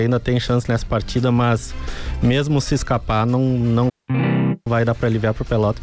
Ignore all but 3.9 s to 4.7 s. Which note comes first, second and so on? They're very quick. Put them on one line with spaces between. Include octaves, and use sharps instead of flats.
C3 A#3 E3 G3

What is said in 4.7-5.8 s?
vai dar para aliviar para o Pelotas